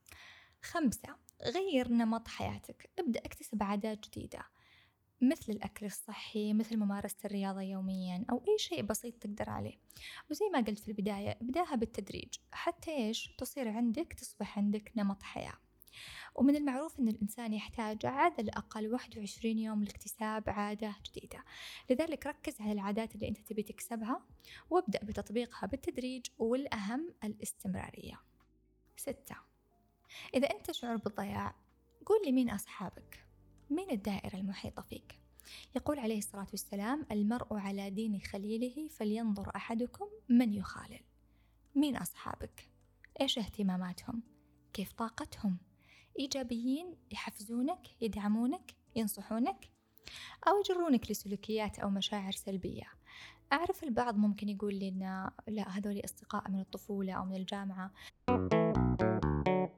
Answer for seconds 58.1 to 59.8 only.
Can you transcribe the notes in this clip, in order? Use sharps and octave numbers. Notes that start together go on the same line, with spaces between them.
F#2 B3
E3 A3
B1
A2 F#3
D2
D3 F#3